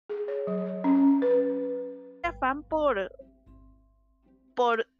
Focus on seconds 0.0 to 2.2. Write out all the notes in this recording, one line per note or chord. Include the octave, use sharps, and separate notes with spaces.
G#4
C#5
F#3
C#5
C#4
C#4
B4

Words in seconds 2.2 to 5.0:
afán por, por